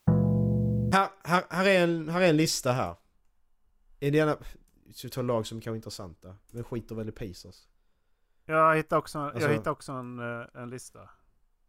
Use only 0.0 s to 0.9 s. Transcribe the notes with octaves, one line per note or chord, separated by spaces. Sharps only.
C#2 A#2 E3 G#3